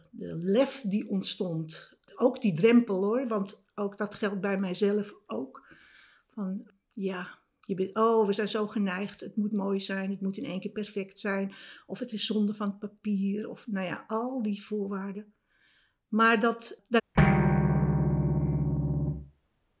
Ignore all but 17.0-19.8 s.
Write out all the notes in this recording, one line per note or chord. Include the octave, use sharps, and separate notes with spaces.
C#2 D#3 F#3 G3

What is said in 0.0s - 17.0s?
de lef die ontstond. Ook die drempel hoor, want ook dat geldt bij mijzelf ook. Van ja, je bent, oh, we zijn zo geneigd, het moet mooi zijn, het moet in één keer perfect zijn. Of het is zonde van het papier, of nou ja, al die voorwaarden. Maar dat, daar